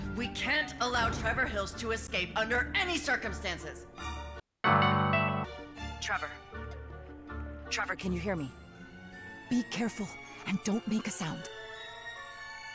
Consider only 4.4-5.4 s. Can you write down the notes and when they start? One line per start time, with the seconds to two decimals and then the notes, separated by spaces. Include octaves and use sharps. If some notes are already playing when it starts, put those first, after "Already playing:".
4.64 G2 D3 F#3 A3 F#5
4.82 F#5
5.13 E5